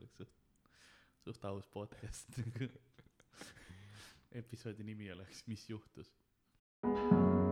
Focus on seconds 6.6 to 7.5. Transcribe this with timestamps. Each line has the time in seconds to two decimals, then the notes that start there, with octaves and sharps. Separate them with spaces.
6.83 G#3 B3
7.11 F#2